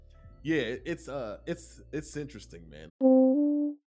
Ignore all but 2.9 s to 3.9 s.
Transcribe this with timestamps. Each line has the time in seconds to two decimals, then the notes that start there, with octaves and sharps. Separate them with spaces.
3.02 C4
3.35 D4